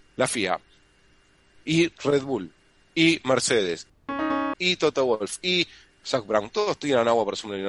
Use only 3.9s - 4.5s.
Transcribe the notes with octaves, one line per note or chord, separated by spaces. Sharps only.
C#4
D#4
C#4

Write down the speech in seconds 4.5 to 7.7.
Y Toto Wolf. Y Zach Brown. Todos tiran agua por su molino.